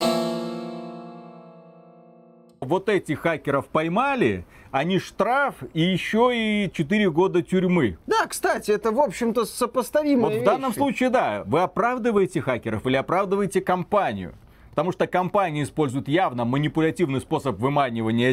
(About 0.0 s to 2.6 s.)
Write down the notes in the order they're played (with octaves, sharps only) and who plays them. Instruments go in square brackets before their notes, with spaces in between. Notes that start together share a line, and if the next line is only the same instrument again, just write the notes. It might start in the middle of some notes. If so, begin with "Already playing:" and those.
[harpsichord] E3 F3 A#3 C4 C#4 E4